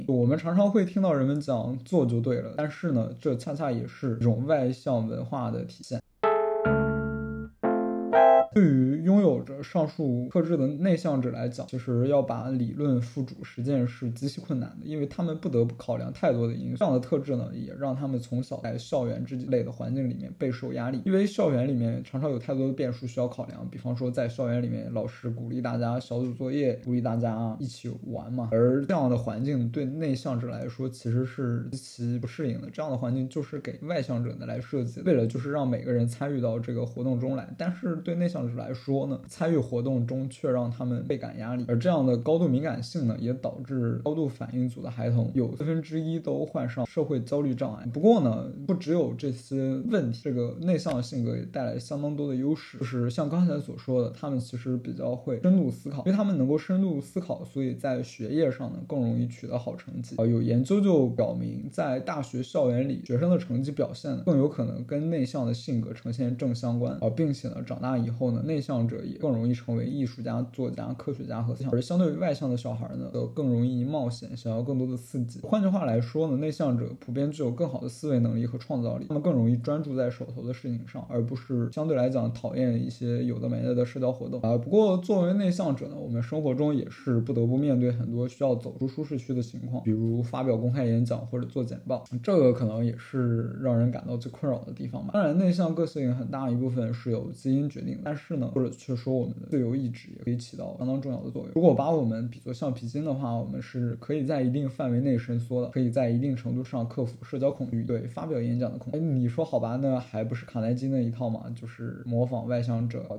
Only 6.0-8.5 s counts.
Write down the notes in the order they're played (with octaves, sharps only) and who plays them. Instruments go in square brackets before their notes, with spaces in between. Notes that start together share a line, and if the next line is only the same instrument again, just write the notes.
[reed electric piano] G#4 A4 E5
C#2 A3 F6
A3 C4 F4
[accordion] C4 E5 [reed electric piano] A#4 G5 G#5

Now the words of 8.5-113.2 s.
对于拥有着上述特质的内向者来讲，其实要把理论付诸实践是极其困难的，因为他们不得不考量太多的因素。这样的特质呢，也让他们从小在校园之类的环境里面备受压力，因为校园里面常常有太多的变数需要考量。比方说，在校园里面，老师鼓励大家小组作业，鼓励大家一起玩嘛。而这样的环境对内向者来说其实是极其不适应的。这样的环境就是给外向者的来设计，为了就是让每个人参与到这个活动中来。但是对内向者来说呢，参与活动中却让他们倍感压力。而这样的高度敏感性呢，也导致高度反应组的孩童有四分之一都患上社会焦虑障碍。不过呢，不只有这些问题，这个内向的性格也带来相当多的优势，就是像刚才所说的，他们其实比较会深度思考，因为他们能够深度思考，所以在学业上呢更容易取得好成绩。啊，有研究就表明，在大学校园里，学生的成绩表现更有可能跟内向的性格呈现正相关。啊，并且呢，长大以后呢，内向者也更容易成为艺术家、作家、科学家和思想，而相对于外向的小孩呢，则更容易冒险，想要更多的刺激。换句话来说呢，内向者普遍具有更好的思维能力和创造力，他们更容易专注在手头的事情上，而不是相对来讲讨厌一些有的没的的社交活动啊。不过作为内向者呢，我们生活中也是不得不面对很多需要走出舒适区的情况，比如发表公开演讲或者做简报，这个可能也是让人感到最困扰的地方吧。当然，内向个性很大一部分是由基因决定的，但是呢，或者却说我们的自由意志也可以起到相当重要的作用。如果把我们比作橡皮筋的话，我们是可以在一定范围内伸缩的，可以在一定程度上克服社交恐惧，对发表演讲的恐惧。哎，你说好吧，那还不是卡耐基那一套嘛？就是模仿外向者。